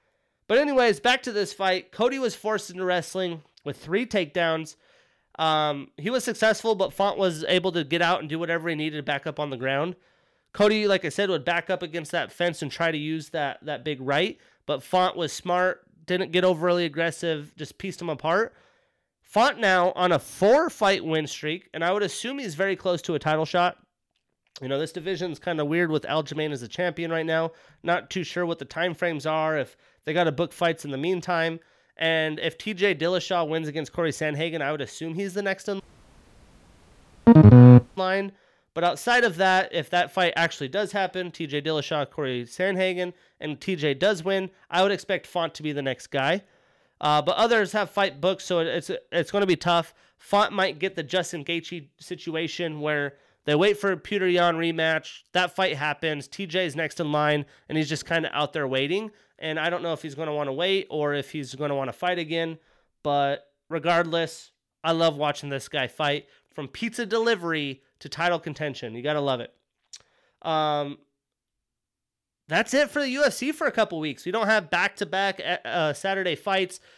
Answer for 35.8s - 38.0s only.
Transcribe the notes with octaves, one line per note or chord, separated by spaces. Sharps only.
A#3
D#3
G#2
B2